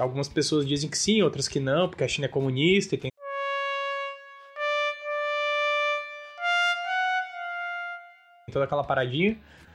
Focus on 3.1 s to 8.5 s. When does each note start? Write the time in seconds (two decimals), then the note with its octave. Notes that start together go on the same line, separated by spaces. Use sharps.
3.20 C#5
4.58 D5
5.04 D5
6.41 F5
6.87 F#5
7.32 F5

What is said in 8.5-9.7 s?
toda aquela paradinha.